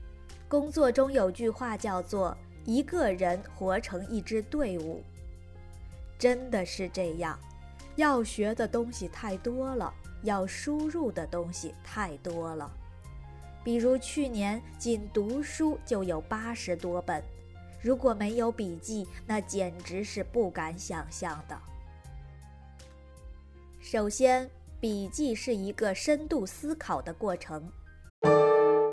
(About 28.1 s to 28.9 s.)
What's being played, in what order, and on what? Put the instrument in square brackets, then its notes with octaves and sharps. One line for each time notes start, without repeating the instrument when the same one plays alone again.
[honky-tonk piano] D#3 D5 D6 [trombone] A4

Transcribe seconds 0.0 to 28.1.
工作中有句话叫做。一个人活成一支队伍，真的是这样。要学的东西太多了，要输入的东西太多了。比如去年仅读书就有八十多本，如果没有笔记，那简直是不敢想象的。首先，笔记是一个深度思考的过程。